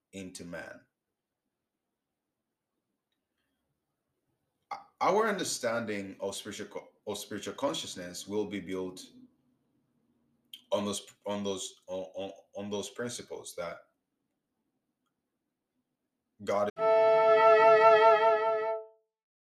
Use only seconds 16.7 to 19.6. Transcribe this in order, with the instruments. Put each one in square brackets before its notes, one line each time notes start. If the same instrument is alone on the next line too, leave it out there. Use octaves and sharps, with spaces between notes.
[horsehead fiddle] A4 E5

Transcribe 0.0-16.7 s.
into man. Our understanding of spiritual of spiritual consciousness will be built on those on those on, on those principles that God